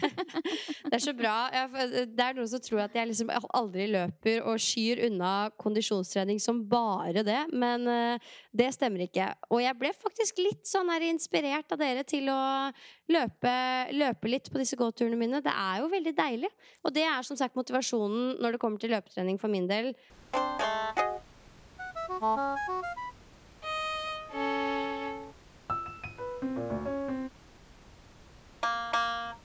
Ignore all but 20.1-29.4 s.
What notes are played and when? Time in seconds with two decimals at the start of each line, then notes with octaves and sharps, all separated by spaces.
20.33 C4 D4 C5
20.59 G#3 A3 D5 C6
20.97 F#4 G#4 D#5
21.79 F#5
21.96 E5
22.09 F#4
22.21 A3
22.36 C#4
22.56 G#5
22.68 F#4
22.83 F5
22.97 B5
23.64 D#5
24.32 C#4 A4
25.70 E6
25.86 E7
26.04 D#7
26.18 B4
26.42 C4
26.56 A#2
26.70 D2
26.85 C#4
27.08 C4
28.63 A#3
28.93 A#3